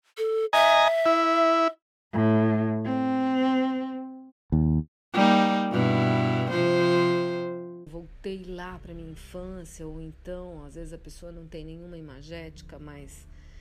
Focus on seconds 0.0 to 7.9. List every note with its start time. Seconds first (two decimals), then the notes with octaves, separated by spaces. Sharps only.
0.18 A4
0.53 D#5 E5 G#5 A#5
1.06 E4
2.13 A2
2.85 C4
4.52 D#2
5.13 G3 A#3 D#4
5.71 G2 B2 E4
6.50 C3 F3 C5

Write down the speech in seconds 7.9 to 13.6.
voltei lá para minha infância ou então, às vezes a pessoa não tem nenhuma imagética, mas